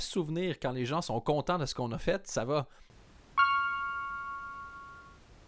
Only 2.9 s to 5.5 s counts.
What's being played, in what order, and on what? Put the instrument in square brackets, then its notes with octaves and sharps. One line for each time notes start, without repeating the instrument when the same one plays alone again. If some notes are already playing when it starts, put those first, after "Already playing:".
[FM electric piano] C#6 F6